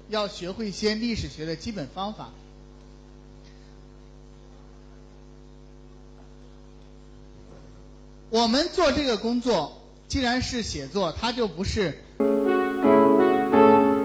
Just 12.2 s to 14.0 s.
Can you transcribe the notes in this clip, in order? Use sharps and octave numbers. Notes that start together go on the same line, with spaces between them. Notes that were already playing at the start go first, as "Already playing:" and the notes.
Already playing: A3 C#4 G#4
F#4
A3 C#4 E4 G#4
F#4
A3 C#4 G#4 A4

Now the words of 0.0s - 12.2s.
要学会一些历史学的基本方法。我们做这个工作，既然是写作，它就不是